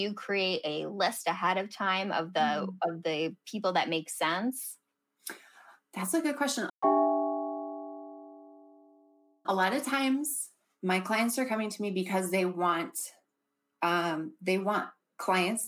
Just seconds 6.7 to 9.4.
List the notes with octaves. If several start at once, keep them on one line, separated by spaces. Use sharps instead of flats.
D4 G4 E5 G5 G#5 C#6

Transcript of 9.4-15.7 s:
A lot of times my clients are coming to me because they want um, they want clients